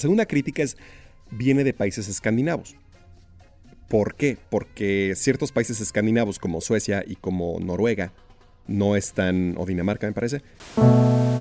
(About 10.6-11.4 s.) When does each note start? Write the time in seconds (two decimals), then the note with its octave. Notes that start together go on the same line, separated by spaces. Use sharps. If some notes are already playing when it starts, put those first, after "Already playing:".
10.77 B2 A3